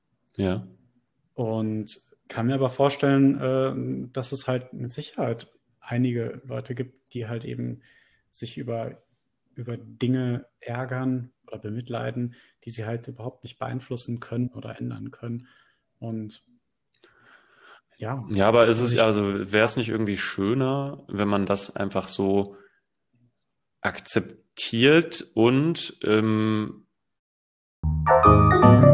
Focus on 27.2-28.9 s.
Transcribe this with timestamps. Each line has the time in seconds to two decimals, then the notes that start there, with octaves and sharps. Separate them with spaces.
27.83 D#2
28.06 C5 E5 F#5 A5 A#5 D6
28.23 D#2 G#2 D#4 G#4 D6 D#6
28.51 F4 F#4 F#5 A#6
28.62 A2 F#3 B3 D#5 A5 D6
28.79 C#3 F3 D5